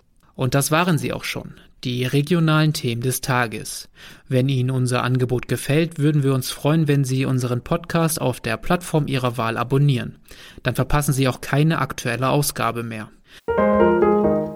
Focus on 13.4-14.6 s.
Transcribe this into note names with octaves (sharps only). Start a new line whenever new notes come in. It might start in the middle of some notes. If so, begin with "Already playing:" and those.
A#4
G#3 C5
C5
F3 A#4
G#3 G#4
D#3 D#4